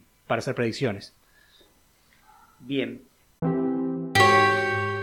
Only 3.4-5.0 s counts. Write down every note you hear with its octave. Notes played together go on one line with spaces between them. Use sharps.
E3 C4 G4
G#2 F#4 G4 C#5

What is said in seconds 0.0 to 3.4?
para hacer predicciones. Bien.